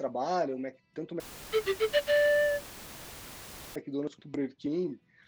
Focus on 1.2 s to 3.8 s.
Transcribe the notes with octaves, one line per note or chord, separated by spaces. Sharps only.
A4
G4
A4
D5
D5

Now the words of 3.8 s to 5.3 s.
McDonald's quanto o Burger King,